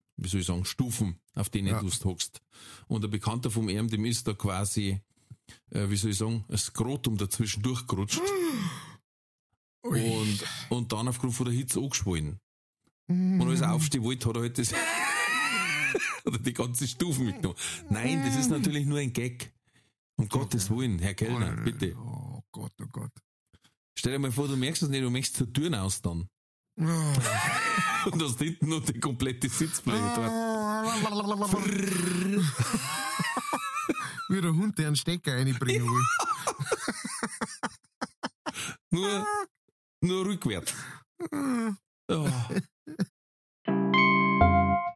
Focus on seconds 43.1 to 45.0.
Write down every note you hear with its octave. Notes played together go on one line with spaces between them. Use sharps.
C#3 G3 E4
C6 C#7
F2 F5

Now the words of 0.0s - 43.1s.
wie soll ich sagen, Stufen, auf denen Ja. du hockst. Und ein Bekannter vom Erm, dem ist da quasi, äh, wie soll ich sagen, ein Skrotum dazwischen durchgerutscht Ui. und, und dann aufgrund von der Hitze angeschwollen. Mhm. Und als er aufstehen wollte, hat er halt das, Oder die ganze Stufen mitgenommen. Nein, das ist natürlich nur ein Gag. Um Gottes Willen, Herr Kellner, bitte. Oh Gott, oh Gott. Stell dir mal vor, du merkst es nicht, du möchtest zur Tür aus dann. Oh. Und hast hinten noch die komplette Sitzfläche dort. Wie der Hund, der einen Stecker reinbringen will. Nur, nur rückwärts. Oh.